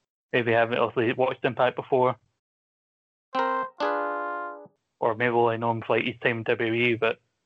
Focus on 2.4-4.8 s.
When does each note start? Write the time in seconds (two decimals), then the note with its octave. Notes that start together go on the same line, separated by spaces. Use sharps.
3.35 C4 A#4 C5
3.80 D4 F4 G#4 B4